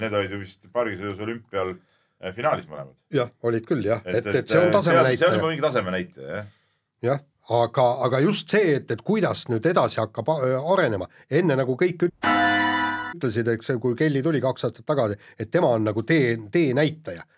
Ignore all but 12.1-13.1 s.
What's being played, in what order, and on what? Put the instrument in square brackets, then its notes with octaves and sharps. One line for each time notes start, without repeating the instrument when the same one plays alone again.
[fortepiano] G#2 E6 [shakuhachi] B3 [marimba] F5 G#5 [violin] B5 A6